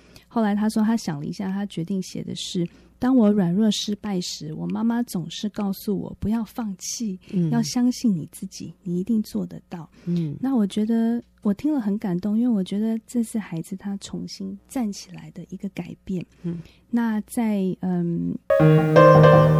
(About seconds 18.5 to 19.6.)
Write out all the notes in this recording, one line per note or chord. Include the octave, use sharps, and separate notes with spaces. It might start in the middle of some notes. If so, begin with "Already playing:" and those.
Already playing: C#5 D#5
D#3
D#3
D#3 C5 D5
D#2
C5 D5
D#2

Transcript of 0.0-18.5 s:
后来他说，他想了一下，他决定写的是：当我软弱失败时，我妈妈总是告诉我不要放弃，嗯、要相信你自己，你一定做得到。嗯，那我觉得我听了很感动，因为我觉得这是孩子他重新站起来的一个改变。嗯，那在嗯